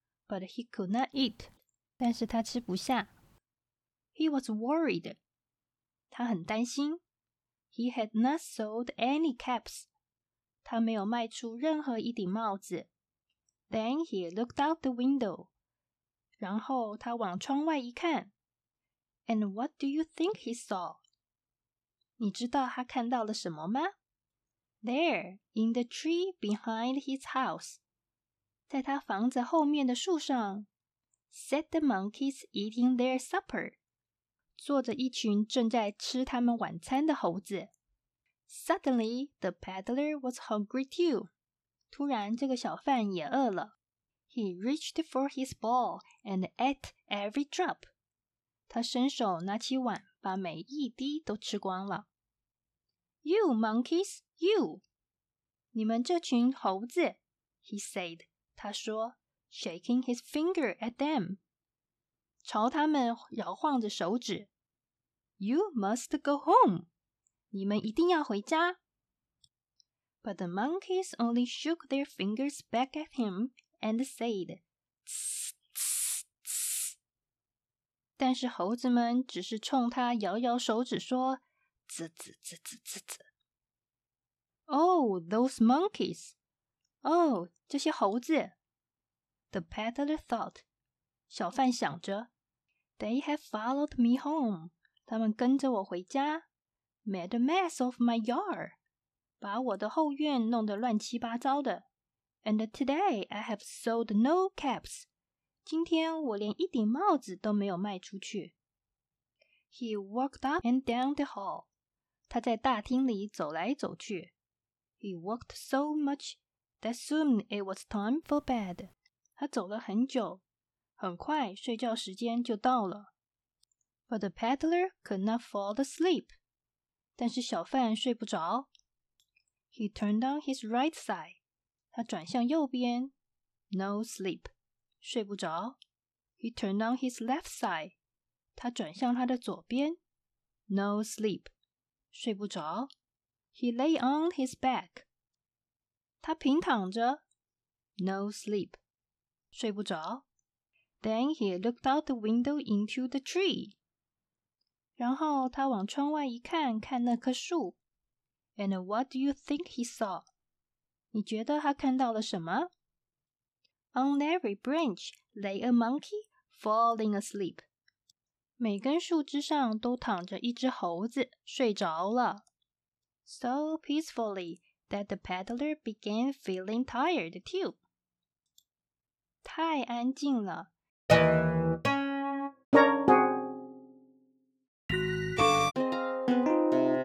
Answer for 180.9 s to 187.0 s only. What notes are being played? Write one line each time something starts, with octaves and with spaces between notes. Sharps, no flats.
D#2 E3 D#5
C#4
C#4 D4 A#4 C#5 A#5
C4 F#4 G#4
G#1 F#4 F#6 A#6 B6 F7
G1 F#2 D4 A4 F5 C#6 D6
C4 G#4 D#5
F5 A#5
B3 C4 G#4 B4
D#4 F4
C3